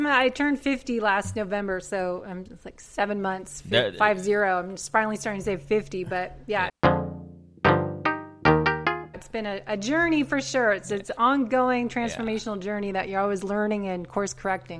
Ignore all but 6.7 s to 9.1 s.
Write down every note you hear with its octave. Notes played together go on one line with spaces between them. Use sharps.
F2 D3 F3 G#3
G2 D3 F3 D#4 G4
D#4 G4
D#2 D#3 G4 A#4
G4 A#4
F4 G#4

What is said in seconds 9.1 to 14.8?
it's been a, a, journey for sure. It's it's ongoing transformational yeah. journey that you're always learning and course correcting.